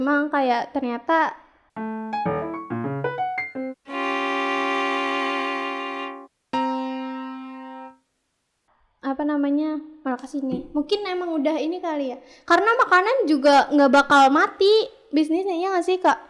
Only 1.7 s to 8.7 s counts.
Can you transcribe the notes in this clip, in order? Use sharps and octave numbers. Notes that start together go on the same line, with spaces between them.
A3
G#5
D#1
E4
C#6
A#2
C#3
B4
F#5
C7
C4
C#4 F4 G4
C4 A#5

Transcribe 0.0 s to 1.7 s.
Cuma kayak ternyata